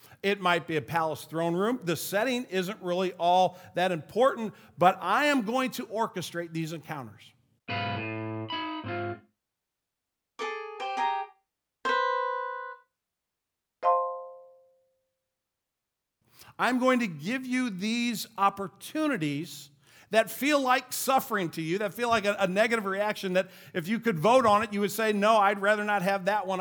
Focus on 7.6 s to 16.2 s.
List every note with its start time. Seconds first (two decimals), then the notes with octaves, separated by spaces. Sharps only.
7.69 B1 G#2 B4 F5
7.96 A2
8.50 D#4 B5
8.84 G#2 C4 F4
10.39 G#4 A4 D6
10.80 G4 C5
10.97 G4 G#4 A#5
11.85 B4 C5
13.83 C5 D#5 F5 A5 C6